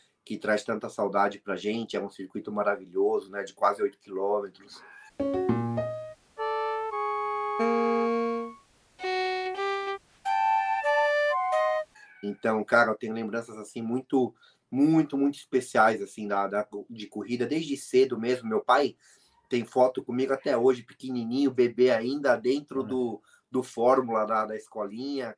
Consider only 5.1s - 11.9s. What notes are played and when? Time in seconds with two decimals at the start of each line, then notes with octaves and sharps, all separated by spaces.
5.20 C#4
5.34 F#4
5.49 A#2
5.77 D#5
6.39 A4 D5
6.92 G#4 C#6
7.60 A#3
9.00 F#4
9.56 G4
10.25 G5 A5
10.83 D5
11.29 F#5 C6
11.52 D#5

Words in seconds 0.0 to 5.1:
que traz tanta saudade para gente, é um circuito maravilhoso, né, de quase 8 quilômetros.